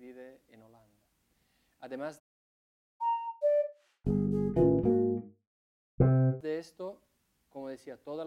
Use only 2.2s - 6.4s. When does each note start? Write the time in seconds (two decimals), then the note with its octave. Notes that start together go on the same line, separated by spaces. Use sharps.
3.01 A#5
3.42 D5
4.06 G1 G#4
4.31 G#4
4.56 A1 D#3 E3 F4
4.83 G#2 A#3 F#4
6.00 C3